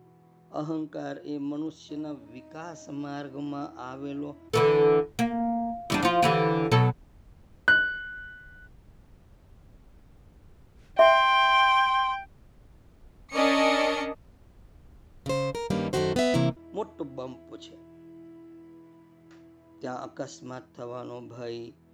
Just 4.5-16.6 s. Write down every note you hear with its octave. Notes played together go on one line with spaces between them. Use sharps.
D3 E3 A4
A#3
E2 G3 D4
F3 F4
D3 E3 G4
B2 F#3 A4
F#6
E5 G5 C6
C#4 D4 A#4 D5 D#5 C#7
C#3 C5
A#4
G2 D#3 G3 A#3 C#4
F#2 D3 D#3 A3 F#4 C5
B3 E5
C3 E3 A#3 E4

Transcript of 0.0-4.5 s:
અહંકાર એ મનુષ્યના વિકાસ માર્ગમાં આવેલો